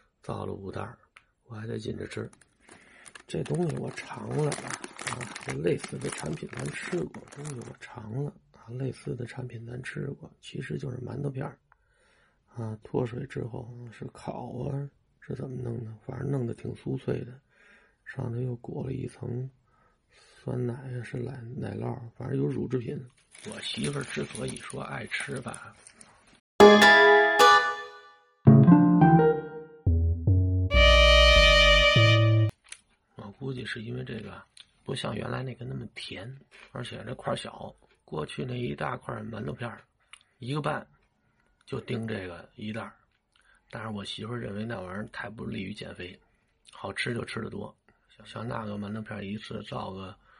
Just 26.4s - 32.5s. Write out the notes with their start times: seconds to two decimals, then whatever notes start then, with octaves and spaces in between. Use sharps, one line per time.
26.60 G#3 G#4 D5
26.82 E4 F5 B5 A6
27.39 G#4 B4 D5
28.47 A2 C#3
28.67 F3 D4
29.01 D2 E3 G5
29.19 A#4
29.87 E2
30.27 F#2
30.74 A#1 D5 D#5
31.36 G1
31.96 A2